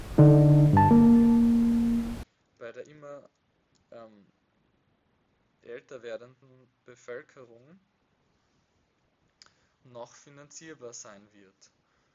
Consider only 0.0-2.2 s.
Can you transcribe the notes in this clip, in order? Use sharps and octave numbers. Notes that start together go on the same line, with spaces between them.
D3 D4 D#4
G2 A5
A#3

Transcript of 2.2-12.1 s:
bei der immer ähm, älter werdenden Bevölkerung noch finanzierbar sein wird.